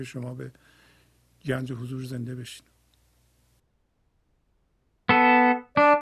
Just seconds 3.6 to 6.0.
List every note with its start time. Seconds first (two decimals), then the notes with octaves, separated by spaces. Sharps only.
5.09 B3 A4
5.77 D4 D5